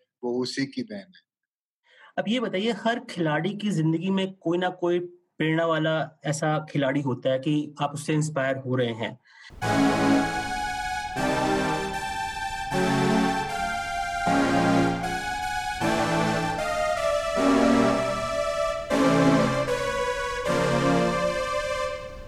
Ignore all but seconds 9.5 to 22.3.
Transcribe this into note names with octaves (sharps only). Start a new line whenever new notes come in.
A2 E3 G#3 C#4 F#5 G#5
C3 D#3 G3 G5 A5
G5 A5
C#3 F#3 A3 G5 A5
F5 G5
A#2 F3 G#3 C#4
F#5 G#5
F#5 G#5
A2 E3 A3 D4 G5 A5
D#5 F5
D5 E5
B2 G3 A#3 C#4
C3 E3 A3 C#4 C5 D5
B4 C#5
C#3 F3 A#3 C5 D5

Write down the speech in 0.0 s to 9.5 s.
वो उसी की देन है। अब ये बताइए, हर खिलाड़ी की ज़िंदगी में कोई ना कोई प्रेरणा वाला ऐसा खिलाड़ी होता है कि आप उससे इंस्पायर हो रहे हैं।